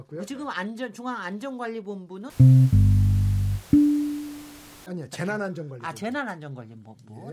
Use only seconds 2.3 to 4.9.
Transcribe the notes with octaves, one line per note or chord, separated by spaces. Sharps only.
C3
G1
D4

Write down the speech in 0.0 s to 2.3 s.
같고요. 지금 안전 중앙안전관리본부는